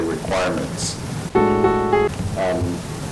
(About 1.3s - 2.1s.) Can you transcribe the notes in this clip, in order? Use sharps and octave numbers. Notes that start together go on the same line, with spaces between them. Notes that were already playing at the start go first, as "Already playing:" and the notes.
A2 G#3 D4 F#4 A4
F#4 A4
G#4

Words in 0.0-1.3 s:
requirements